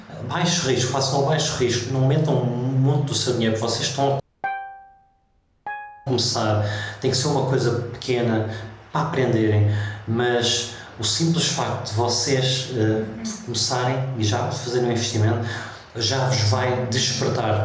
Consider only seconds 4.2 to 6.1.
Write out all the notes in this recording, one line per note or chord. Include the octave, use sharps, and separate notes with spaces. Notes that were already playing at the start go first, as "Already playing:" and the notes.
G5
G#5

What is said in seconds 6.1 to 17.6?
começar, tem que ser uma coisa pequena para aprenderem, mas o simples facto de vocês uh, começarem e já fazerem um investimento já vos vai despertar.